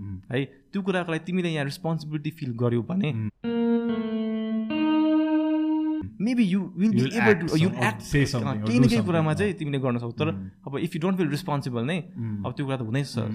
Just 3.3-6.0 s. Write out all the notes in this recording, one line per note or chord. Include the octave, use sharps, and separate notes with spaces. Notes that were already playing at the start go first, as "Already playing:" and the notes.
A#3
A3
D#4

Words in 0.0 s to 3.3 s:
है त्यो कुराको लागि तिमीले यहाँ रिस्पोन्सिबिलिटी फिल गर्यौ भने